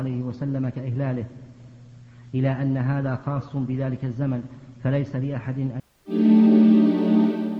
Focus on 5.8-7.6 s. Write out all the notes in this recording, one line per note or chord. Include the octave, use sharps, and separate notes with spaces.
F#3 A3 D4 D#4 G4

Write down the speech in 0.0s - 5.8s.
عليه وسلم كإهلاله إلى أن هذا خاص بذلك الزمن فليس لأحد أن